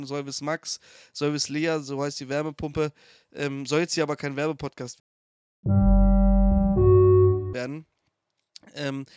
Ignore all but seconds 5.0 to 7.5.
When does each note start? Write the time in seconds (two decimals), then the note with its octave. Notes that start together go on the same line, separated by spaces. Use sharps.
5.66 G2 G3
5.81 F#1
6.51 A#1
6.76 G2 F#4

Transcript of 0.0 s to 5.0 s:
Solvis Max, Solvis Lea, so heißt die Wärmepumpe. Ähm, soll jetzt hier aber kein Werbepodcast